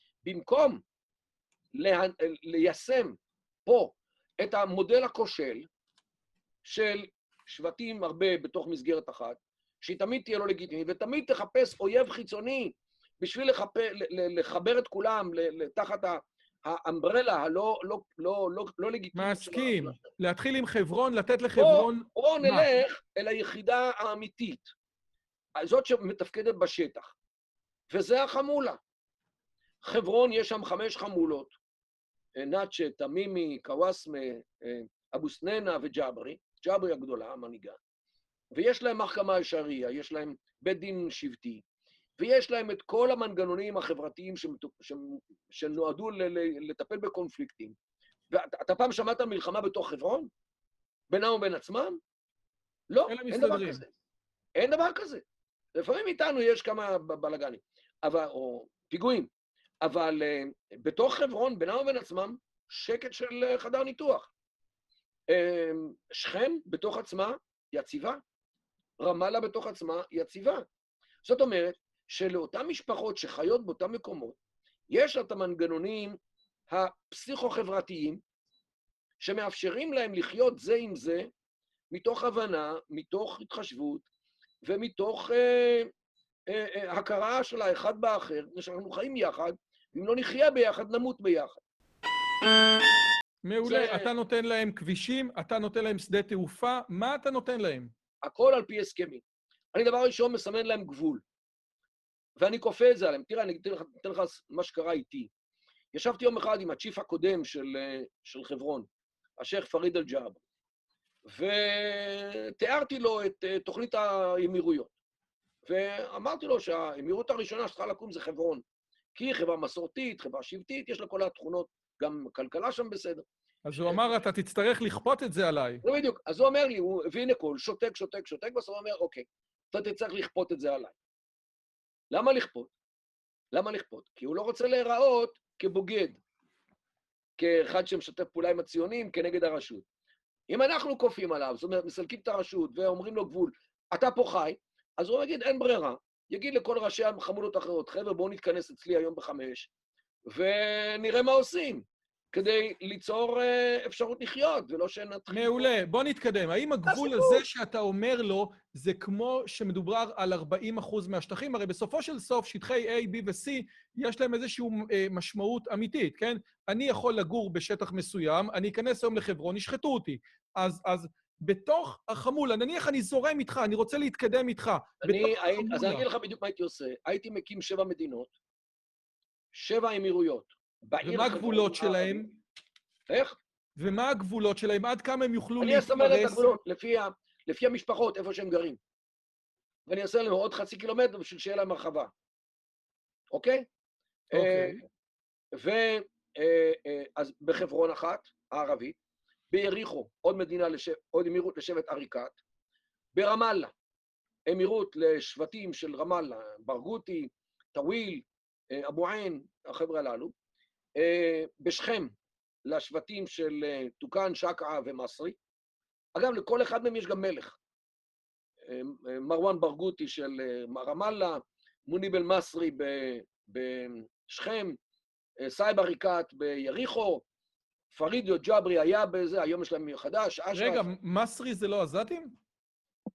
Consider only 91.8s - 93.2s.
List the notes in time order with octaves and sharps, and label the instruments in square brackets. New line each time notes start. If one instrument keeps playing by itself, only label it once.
[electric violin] B5
A3 G6
A#5 A6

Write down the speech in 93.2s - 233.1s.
מעולה. זה... אתה נותן להם כבישים, אתה נותן להם שדה תעופה, מה אתה נותן להם? הכל על פי הסכמים. אני דבר ראשון מסמן להם גבול, ואני כופה את זה עליהם. תראה, אני אתן לך, אתן לך מה שקרה איתי. ישבתי יום אחד עם הצ'יף הקודם של, אה, של חברון, השייח' פריד אל-ג'אב, ותיארתי לו את אה, תוכנית האמירויות. ואמרתי לו שהאמירות הראשונה שצריכה לקום זה חברון, כי היא חברה מסורתית, חברה שבטית, יש לה כל התכונות, גם כלכלה שם בסדר. אז הוא אמר, אתה תצטרך לכפות את זה עליי. לא בדיוק. אז הוא אומר לי, הוא הביא הנה קול, שותק, שותק, שותק, בסוף הוא אומר, אוקיי, אתה תצטרך לכפות את זה עליי. למה לכפות? למה לכפות? כי הוא לא רוצה להיראות כבוגד, כאחד שמשתף פעולה עם הציונים כנגד הרשות. אם אנחנו כופים עליו, זאת אומרת, מסלקים את הרשות ואומרים לו גבול, אתה פה חי, אז הוא יגיד, אין ברירה. יגיד לכל ראשי החמולות האחרות, חבר'ה, בואו נתכנס אצלי היום בחמש, ונראה מה עושים. כדי ליצור אה, אפשרות לחיות, ולא שנתחיל... מעולה, בוא נתקדם. האם הגבול הזה שאתה אומר לו, זה כמו שמדובר על 40 אחוז מהשטחים? הרי בסופו של סוף, שטחי A, B ו-C, יש להם איזושהי אה, משמעות אמיתית, כן? אני יכול לגור בשטח מסוים, אני אכנס היום לחברון, ישחטו אותי. אז, אז בתוך החמולה, נניח אני זורם איתך, אני רוצה להתקדם איתך. אני, אז אני אגיד לך בדיוק מה הייתי עושה. הייתי מקים שבע מדינות, שבע אמירויות. ומה הגבולות שלהם? איך? ומה הגבולות שלהם? עד כמה הם יוכלו להתפרס? אני אסמן את הגבולות, לפי, ה, לפי המשפחות, איפה שהם גרים. ואני אעשה להם עוד חצי קילומטר בשביל שיהיה להם הרחבה. אוקיי? אוקיי. ו... אה, אה, אז בחברון אחת, הערבית, ביריחו, עוד מדינה, לשב, עוד אמירות לשבט עריקאת, ברמאללה, אמירות לשבטים של רמאללה, ברגותי, טוויל, אה, אבו עין, החבר'ה הללו, אה, בשכם, לשבטים של אה, טוקאן, שקעה ומסרי. אגב, לכל אחד מהם יש גם מלך. אה, מרואן ברגותי של רמאללה, מוניב אל-מסרי בשכם, סייב עריקאת ביריחו, פריד ג'אברי היה בזה, היום יש להם חדש, אשרף. רגע, מסרי זה לא עזתים?